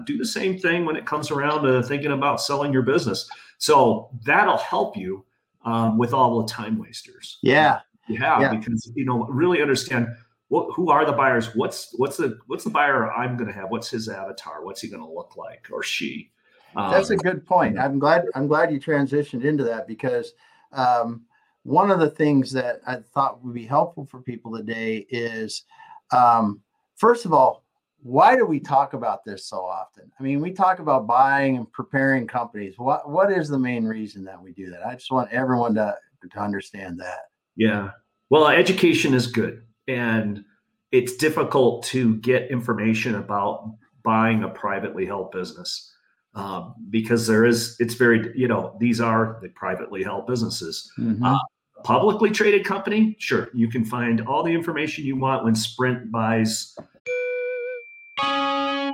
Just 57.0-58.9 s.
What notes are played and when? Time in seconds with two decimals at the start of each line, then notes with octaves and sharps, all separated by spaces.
57.06 B4 D7
58.19 C#4 C#5 G#5 D#6 F#7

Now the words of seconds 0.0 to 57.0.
Do the same thing when it comes around to thinking about selling your business. So that'll help you um, with all the time wasters. Yeah. Yeah, yeah. because you know really understand what, who are the buyers. What's what's the what's the buyer I'm going to have? What's his avatar? What's he going to look like or she? Um, That's a good point. I'm glad I'm glad you transitioned into that because um, one of the things that I thought would be helpful for people today is um, first of all why do we talk about this so often? I mean, we talk about buying and preparing companies. What what is the main reason that we do that? I just want everyone to to understand that. Yeah. Well, education is good, and it's difficult to get information about buying a privately held business um, because there is it's very you know these are the privately held businesses. Mm-hmm. Uh, publicly traded company, sure, you can find all the information you want when Sprint buys